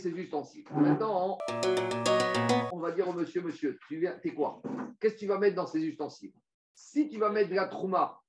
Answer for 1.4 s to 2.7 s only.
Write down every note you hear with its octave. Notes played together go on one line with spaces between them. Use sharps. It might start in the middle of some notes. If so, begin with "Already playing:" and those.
Already playing: D5 E5
A#2
F#3
A#2
A#2
F#3 C#5 D#5
B3
A#2
B3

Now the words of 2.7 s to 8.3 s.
on va dire au monsieur, monsieur, tu viens, quoi? Qu'est-ce que tu vas mettre dans ces ustensiles? Si tu vas mettre de la trouma,